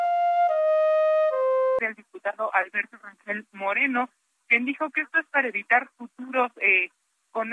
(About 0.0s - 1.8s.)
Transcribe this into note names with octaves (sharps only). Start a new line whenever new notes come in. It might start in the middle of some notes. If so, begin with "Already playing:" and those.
Already playing: F5
D#5
C5